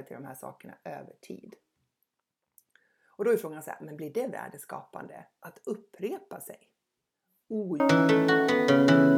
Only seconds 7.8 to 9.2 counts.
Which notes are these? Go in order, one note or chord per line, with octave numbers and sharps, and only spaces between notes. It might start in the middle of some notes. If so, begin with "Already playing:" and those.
Already playing: C#4 D#4
E3
A3
F#4
B3
C#3
E3